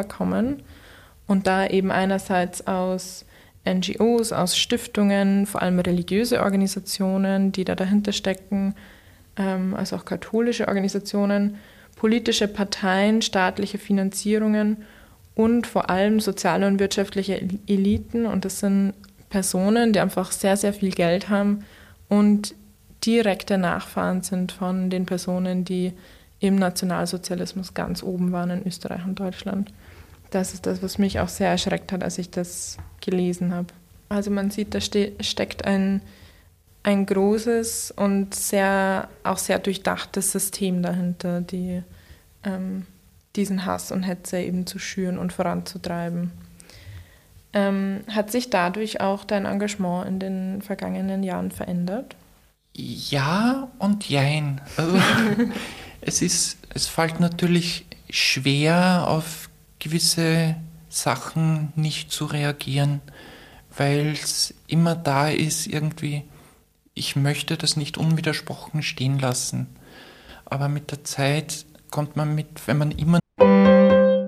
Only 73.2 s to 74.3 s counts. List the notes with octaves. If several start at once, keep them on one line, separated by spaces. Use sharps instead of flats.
G3 B4
C5
C5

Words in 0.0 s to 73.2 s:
kommen. Und da eben einerseits aus NGOs, aus Stiftungen, vor allem religiöse Organisationen, die da dahinter stecken, ähm, also auch katholische Organisationen, politische Parteien, staatliche Finanzierungen und vor allem soziale und wirtschaftliche Eliten. Und das sind Personen, die einfach sehr, sehr viel Geld haben und direkte Nachfahren sind von den Personen, die im Nationalsozialismus ganz oben waren in Österreich und Deutschland. das ist das, was mich auch sehr erschreckt hat, als ich das gelesen habe. Also man sieht, da ste steckt ein, ein großes und sehr, auch sehr durchdachtes System dahinter, die, ähm, diesen Hass und Hetze eben zu schüren und voranzutreiben. Ähm, hat sich dadurch auch dein Engagement in den vergangenen Jahren verändert? Ja und jein. Also, es, ist, es fällt natürlich schwer, auf gewisse Sachen nicht zu reagieren, weil es immer da ist, irgendwie, ich möchte das nicht unwidersprochen stehen lassen. Aber mit der Zeit kommt man mit, wenn man immer